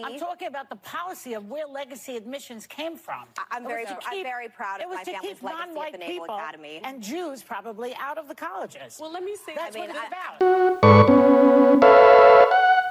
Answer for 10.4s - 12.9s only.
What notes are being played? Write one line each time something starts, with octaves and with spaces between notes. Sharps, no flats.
F#4
G#2 A4 B4 D5 C#6
B3 C#4
A4 B4 C#5 E5 F5
F#5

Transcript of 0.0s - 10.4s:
I'm talking about the policy of where legacy admissions came from. I, am very, keep, I'm very proud of my family's legacy at the Naval Academy and Jews probably out of the colleges. Well, let me say that's I mean, what it's I, about.